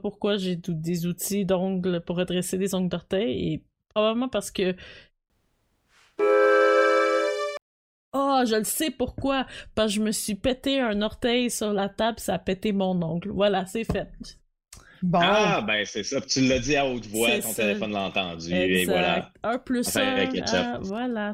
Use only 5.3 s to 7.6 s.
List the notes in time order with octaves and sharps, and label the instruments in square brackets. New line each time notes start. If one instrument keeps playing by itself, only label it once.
[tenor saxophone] E4 [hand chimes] G#4 [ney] C5 [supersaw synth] D5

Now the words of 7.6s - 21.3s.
oh je le sais pourquoi. Parce que je me suis pété un orteil sur la table ça a pété mon ongle. Voilà c'est fait Bon. Ah, ben c'est ça. Tu l'as dit à haute voix, ton ça. téléphone l'a entendu. exact Et voilà. un plus un ah, voilà